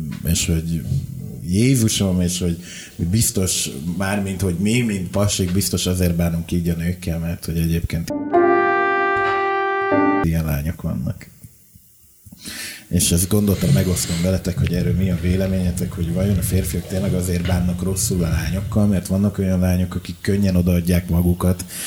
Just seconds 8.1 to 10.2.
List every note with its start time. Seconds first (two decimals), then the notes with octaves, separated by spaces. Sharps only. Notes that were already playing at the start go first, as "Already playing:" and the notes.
Already playing: D4
8.33 F4 G4
9.92 D4